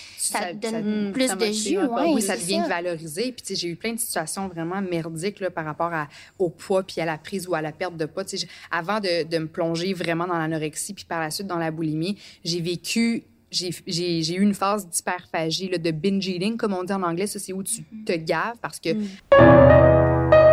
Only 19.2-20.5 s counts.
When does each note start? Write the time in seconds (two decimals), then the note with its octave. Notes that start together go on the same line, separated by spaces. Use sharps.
19.32 C#5
19.39 E2 C3 E3 D5
19.70 D#5
20.32 D#5